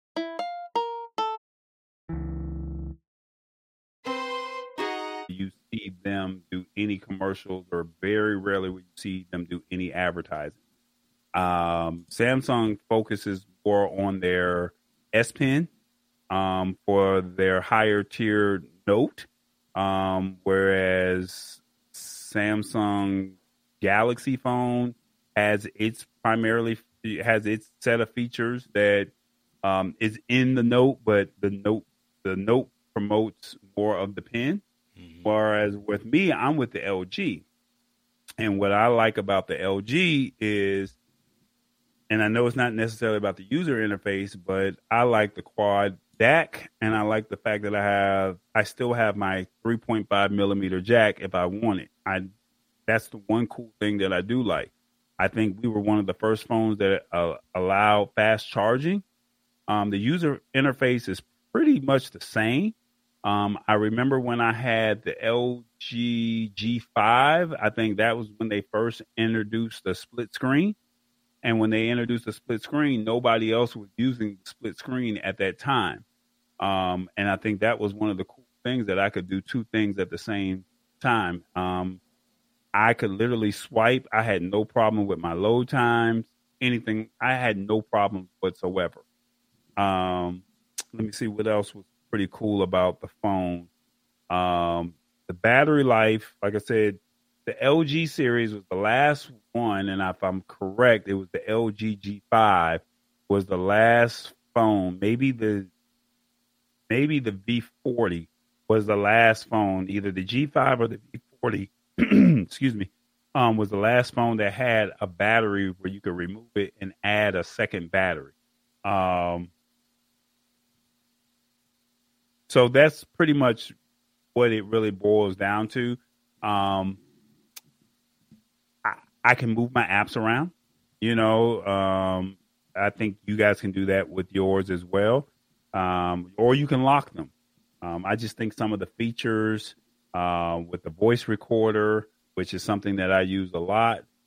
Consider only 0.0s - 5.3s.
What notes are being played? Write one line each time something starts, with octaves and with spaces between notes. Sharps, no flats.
E4
F5
A#4
A4
C#2 E3
C4 B4 C5 C6
D#4 F#4 G#4 D#5 F#5 A#5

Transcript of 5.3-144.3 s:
you see them do any commercials, or very rarely will you see them do any advertising. Um, Samsung focuses more on their S Pen um, for their higher tier Note, um, whereas Samsung Galaxy phone has its primarily has its set of features that um, is in the Note, but the Note the Note promotes more of the pen. Mm-hmm. Whereas with me, I'm with the LG, and what I like about the LG is, and I know it's not necessarily about the user interface, but I like the quad DAC, and I like the fact that I have I still have my 3.5 millimeter jack if I want it. I that's the one cool thing that I do like. I think we were one of the first phones that uh, allow fast charging. Um, the user interface is pretty much the same. Um, I remember when I had the LG LG G5. I think that was when they first introduced the split screen. And when they introduced the split screen, nobody else was using the split screen at that time. Um, and I think that was one of the cool things that I could do two things at the same time. Um, I could literally swipe. I had no problem with my load times, anything. I had no problem whatsoever. Um, let me see what else was pretty cool about the phone. Um, the battery life, like I said, the LG series was the last one, and if I'm correct, it was the LG G5 was the last phone. Maybe the maybe the V40 was the last phone, either the G5 or the V40. excuse me, um, was the last phone that had a battery where you could remove it and add a second battery. Um, so that's pretty much what it really boils down to. Um, I, I can move my apps around. You know, um, I think you guys can do that with yours as well, um, or you can lock them. Um, I just think some of the features uh, with the voice recorder, which is something that I use a lot.